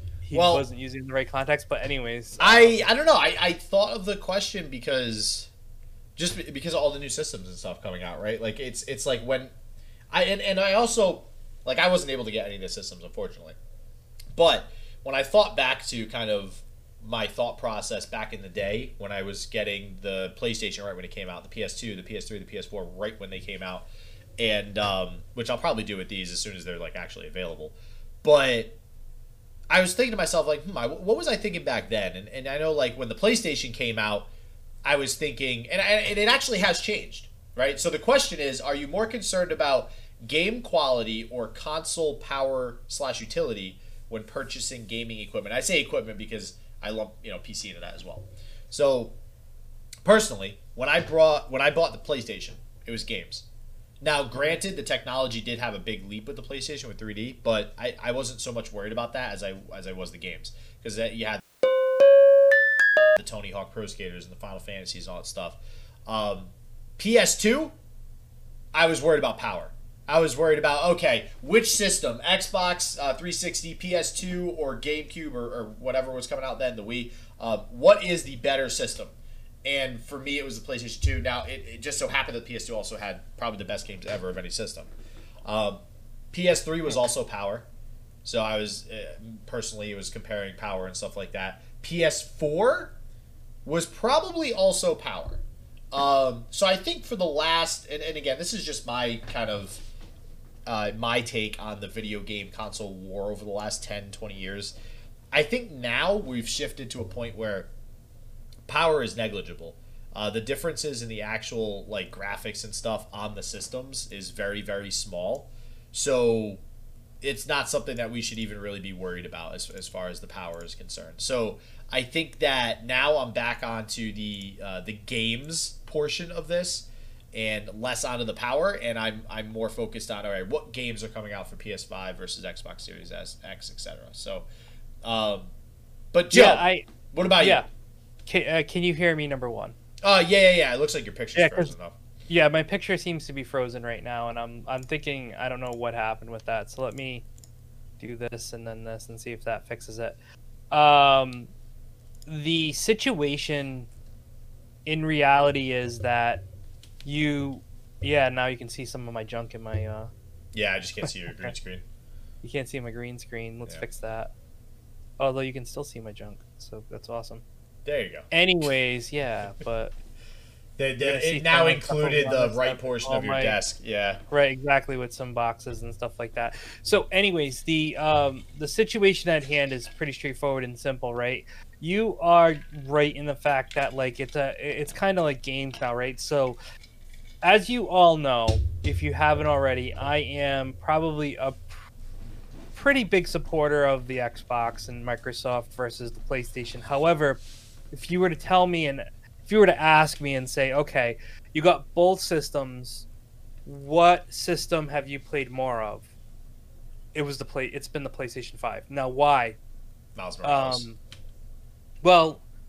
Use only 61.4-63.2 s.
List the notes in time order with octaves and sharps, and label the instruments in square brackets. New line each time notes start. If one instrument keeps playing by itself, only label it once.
[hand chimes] C5
C#5
A6
G#6
D#5